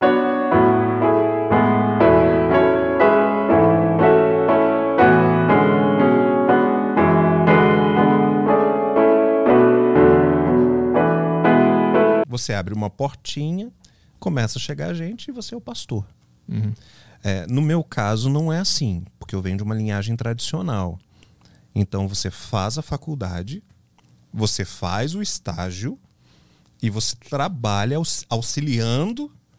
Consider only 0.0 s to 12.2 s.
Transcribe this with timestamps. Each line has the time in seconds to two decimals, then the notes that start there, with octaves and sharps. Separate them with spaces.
0.01 F#3 B3 D4 F#4 C#5
0.51 A2 F#3 B3 E4
1.01 A3 E4 G#4
1.50 A2 G#3 B3
2.00 E2 B2 A3 E4 B4
2.49 F#3 C#4 E4 A4 C#5
3.00 G#3 C#4 G#4 B4 E5
3.49 G#2 E3 A3 E4 A4
3.99 A3 C#4 F#4 A4 E5
4.48 A3 C#4 E4
4.98 A2 E3 B3 F#4 B4
5.48 D3 G#3 C#4
5.98 B2 F#3 C#4 G#4 C#5
6.48 G#3 B3 D4 F#4
6.97 F#2 E3 G#3
7.47 D3 G#3 D4 F#4 B4
7.96 D3 G#3 B3
8.46 A3 C#4 G#4 D5
8.96 A3 C#4 E4
9.46 B2 A3 D4 F#4 B4
9.95 E2 D3 F#3 A3
10.45 B2 F#3 B3
10.94 E3 A3 D4 F#4 B4
11.44 B2 G#3 B3 E4 B4
11.94 A3 E4 B4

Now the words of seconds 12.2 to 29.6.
Você abre uma portinha, começa a chegar gente e você é o pastor. Uhum. É, no meu caso, não é assim, porque eu venho de uma linhagem tradicional. Então, você faz a faculdade, você faz o estágio e você trabalha aux- auxiliando